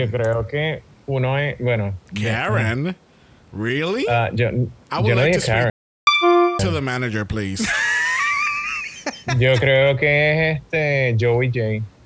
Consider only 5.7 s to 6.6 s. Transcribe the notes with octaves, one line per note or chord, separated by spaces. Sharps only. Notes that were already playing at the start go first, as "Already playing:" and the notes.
D6
F4